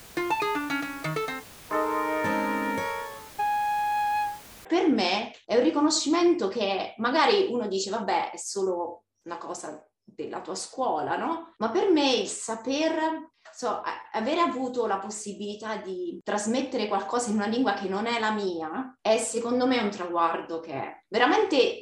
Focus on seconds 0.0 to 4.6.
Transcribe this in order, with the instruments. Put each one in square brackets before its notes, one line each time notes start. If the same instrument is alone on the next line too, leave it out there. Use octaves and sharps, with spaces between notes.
[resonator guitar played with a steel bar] F4
A5
G#4
D4
C#4
C#4
D#3
A4
C4
[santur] G#3 A4 D#5 [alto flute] D#4 [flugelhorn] A#4
[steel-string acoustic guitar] G#3 C4 C#4 [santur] A5
[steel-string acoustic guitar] C#5
[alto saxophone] G#5